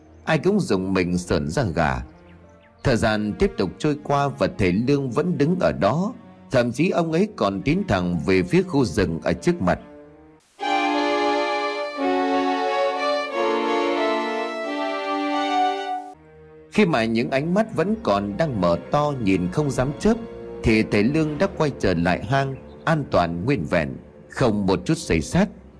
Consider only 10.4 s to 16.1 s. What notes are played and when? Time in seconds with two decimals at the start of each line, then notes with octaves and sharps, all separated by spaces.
10.63 D4 F4 G#4 G5
10.97 D5
11.97 C#4 F#4 A4
12.31 C#5
12.65 C#5
12.99 D5
13.32 A#3 D4 F4 A4 C#5
13.66 C#5
14.00 E5
14.68 D4 G4
15.34 F#5